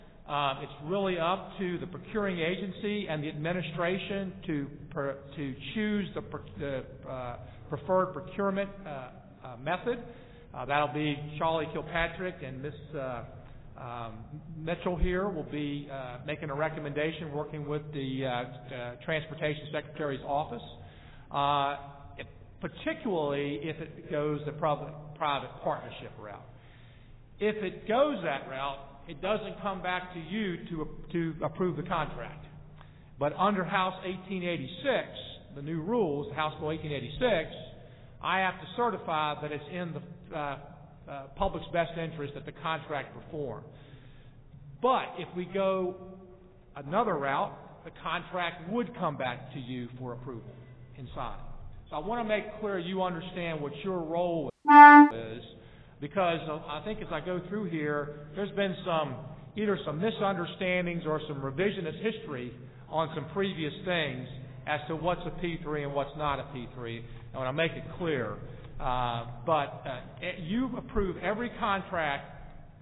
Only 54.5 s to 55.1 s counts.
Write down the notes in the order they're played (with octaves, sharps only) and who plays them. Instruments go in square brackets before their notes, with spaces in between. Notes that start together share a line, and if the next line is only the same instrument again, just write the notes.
[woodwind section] D4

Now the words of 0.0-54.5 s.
Um, it's really up to the procuring agency and the administration to per, to choose the, the uh, preferred procurement uh, uh, method. Uh, that'll be Charlie Kilpatrick and Miss uh, um, Mitchell here will be uh, making a recommendation, working with the uh, uh, Transportation Secretary's office, uh, if- particularly if it goes the public-private partnership route. If it goes that route, it doesn't come back to you to, to approve the contract. But under House 1886, the new rules, House Bill 1886, I have to certify that it's in the uh, uh, public's best interest that the contract perform. But if we go another route, the contract would come back to you for approval and. So I want to make clear you understand what your role